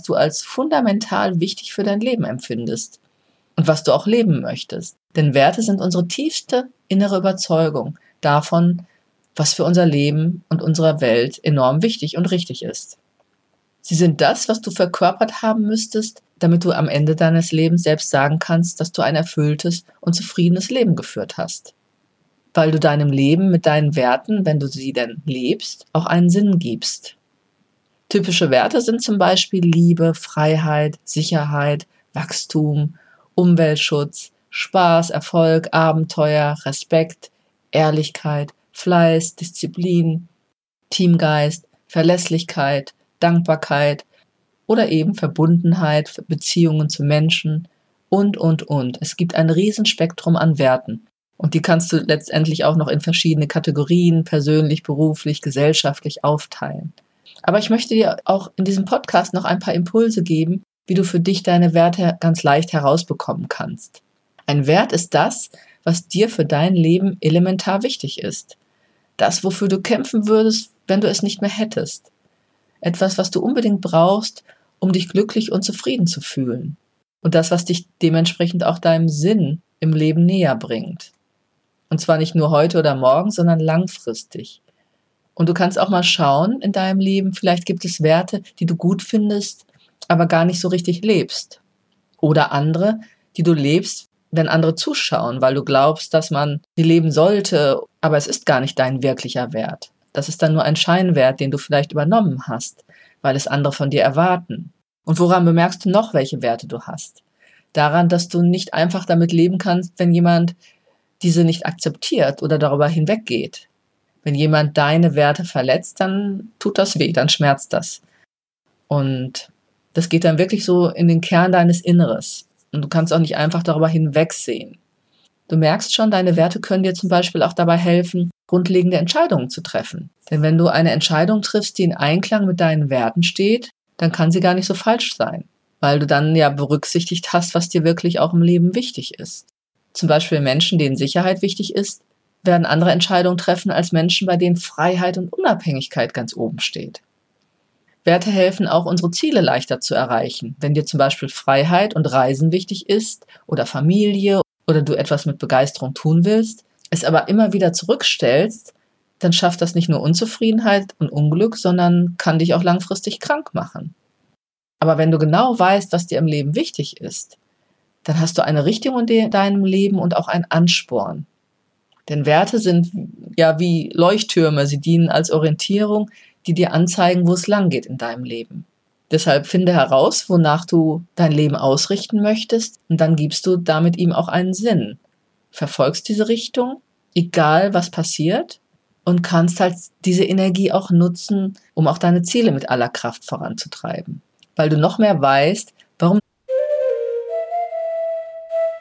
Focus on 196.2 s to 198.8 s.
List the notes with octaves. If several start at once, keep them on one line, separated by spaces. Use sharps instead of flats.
C5
D5
D5
C5
A#4
E5
F5
E5
E5